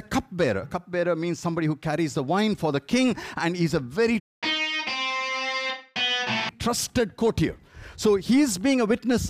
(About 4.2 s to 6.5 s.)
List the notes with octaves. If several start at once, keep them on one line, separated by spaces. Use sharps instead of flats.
D#4
C4
B3
B2 A3